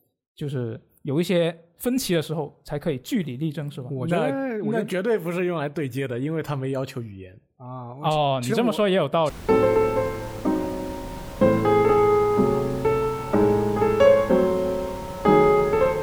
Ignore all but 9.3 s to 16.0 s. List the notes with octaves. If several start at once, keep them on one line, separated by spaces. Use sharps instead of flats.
A2 F#3 C4 D#4 A4
C5
A4
C5
F#3 C4 D#4
A2 E3 A3 C4 E4 C5
G#4
A4
G#4
C3 F#3 A3
A4
A2 G#3 D#4
G#4
A4
C#5
C5
F#3 A3 C4 C5
D#3 F#3 A3 D#4 G#4
A4
C5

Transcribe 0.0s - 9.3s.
就是有一些分歧的时候，才可以据理力争，是吧？我觉得，我觉得那绝对不是用来对接的，因为他没要求语言。啊，哦，你这么说也有道理。